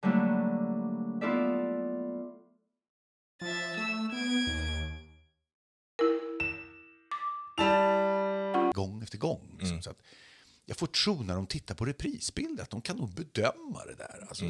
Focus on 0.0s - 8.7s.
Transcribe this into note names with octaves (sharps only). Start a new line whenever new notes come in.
D3 F#3 G3 A3 A#3 E4
B3 E4 F4 A4 D5 E5
F3 E5 A6
A3 E6
B3 G#6 D7
D#2
E4 A#4
E7
D6
G3 E4 A5 F7
C#4 F4 F#5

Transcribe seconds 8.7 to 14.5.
gång efter gång. Liksom. Så att jag får tro när de tittar på reprisbild att de kan nog bedöma det där. Alltså,